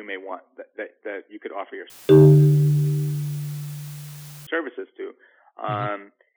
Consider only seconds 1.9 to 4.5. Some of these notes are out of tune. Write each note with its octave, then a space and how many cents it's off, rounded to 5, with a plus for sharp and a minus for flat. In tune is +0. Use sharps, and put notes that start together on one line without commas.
D3 +0 D#4 +0 G4 +0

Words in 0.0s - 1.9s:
may want that, that, that you could offer your